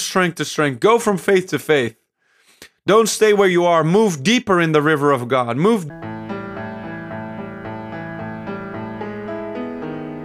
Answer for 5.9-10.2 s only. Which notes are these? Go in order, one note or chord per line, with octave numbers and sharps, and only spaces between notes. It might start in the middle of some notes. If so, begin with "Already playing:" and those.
Already playing: E3
A2
G3
A2
E3
A2
G3
A2
E3
A2
G3
A2
G#3
E4
B3
D#3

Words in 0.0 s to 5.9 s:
strength to strength. Go from faith to faith. Don't stay where you are. Move deeper in the river of God. Move